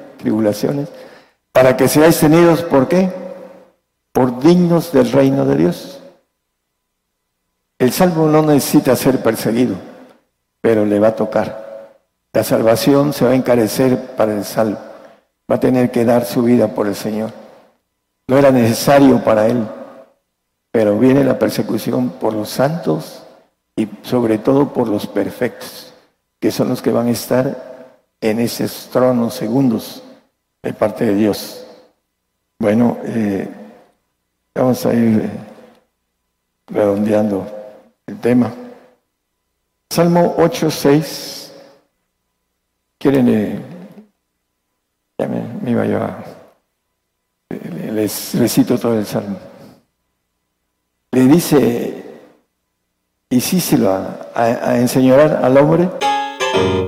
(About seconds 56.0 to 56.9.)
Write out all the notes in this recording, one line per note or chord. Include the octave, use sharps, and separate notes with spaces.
C#4 G#4 A4 C#5
G4 C5 C#5 G5 A5 B5
F#2 A2 D3 D#3 G3